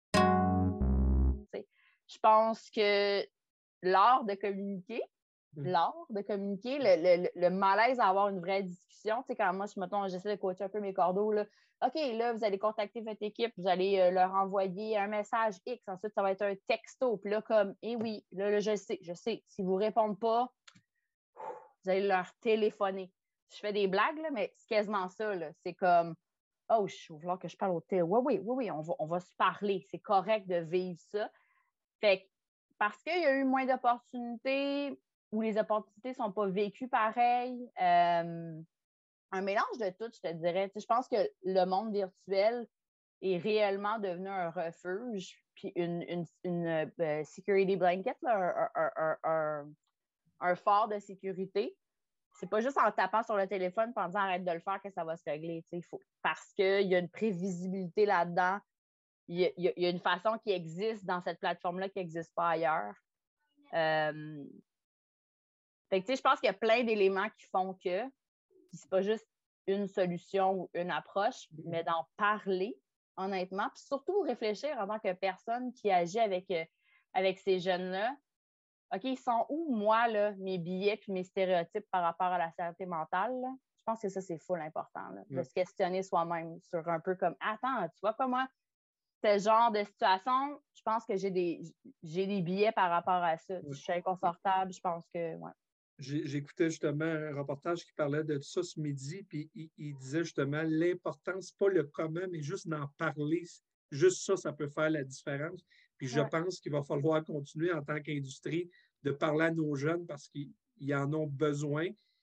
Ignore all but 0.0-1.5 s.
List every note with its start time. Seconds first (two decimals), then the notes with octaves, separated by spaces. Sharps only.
0.14 F#2 G#3 F#4
0.80 C2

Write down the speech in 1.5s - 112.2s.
Je pense que l'art de communiquer, mm. l'art de communiquer, le, malaise à avoir une vraie discussion. Tu quand moi, je j'essaie de coacher un peu mes cordeaux, là. OK, là, vous allez contacter votre équipe, vous allez euh, leur envoyer un message X, ensuite, ça va être un texto. Puis là, comme, eh oui, là, là je sais, je sais, si vous ne répondent pas, vous allez leur téléphoner je fais des blagues, mais c'est quasiment ça. C'est comme Oh, je veux que je parle au thé. Oui, oui, oui, oui, on va, on va se parler. C'est correct de vivre ça. Fait que, parce qu'il y a eu moins d'opportunités ou les opportunités ne sont pas vécues pareil, euh, un mélange de tout, je te dirais. je pense que le monde virtuel est réellement devenu un refuge, puis une, une, euh, security blanket, un, un, fort de sécurité c'est pas juste en tapant sur le téléphone en disant arrête de le faire que ça va se régler. Faut, parce qu'il y a une prévisibilité là-dedans. Il y, a, une façon qui existe dans cette plateforme-là qui n'existe pas ailleurs. Euh, je pense qu'il y a plein d'éléments qui font que c'est pas juste une solution ou une approche, mais d'en parler, honnêtement, puis surtout réfléchir en tant que personne qui agit avec, euh, avec ces jeunes-là. OK, ils sont où, moi, là, mes billets puis mes stéréotypes par rapport à la santé mentale? Je pense que ça, c'est full important, de se questionner soi-même sur un peu comme Attends, tu vois pas moi, ce genre de situation, je pense que j'ai des, j'ai des billets par rapport à ça. Je suis inconfortable, je pense que. Ouais. J'écoutais justement un reportage qui parlait de ça ce midi, puis il, disait justement l'importance, pas le commun, mais juste d'en parler. Juste ça, ça peut faire la différence. Puis je pense qu'il va falloir continuer en tant qu'industrie de parler à nos jeunes parce qu'ils en ont besoin.